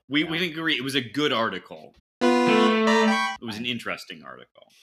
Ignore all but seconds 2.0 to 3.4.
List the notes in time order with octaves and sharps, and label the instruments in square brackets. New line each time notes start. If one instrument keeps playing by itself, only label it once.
[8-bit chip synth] B3 F4 B4
[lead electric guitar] A3
[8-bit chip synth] D5 A#5 B5
G5 B5 C#6